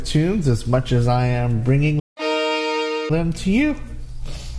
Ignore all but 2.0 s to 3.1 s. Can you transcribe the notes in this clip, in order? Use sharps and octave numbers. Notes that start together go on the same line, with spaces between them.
D#4 A#4